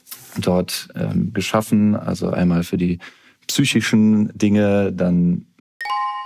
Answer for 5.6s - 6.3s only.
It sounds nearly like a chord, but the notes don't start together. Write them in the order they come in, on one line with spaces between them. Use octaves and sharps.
A#6 G#5 C6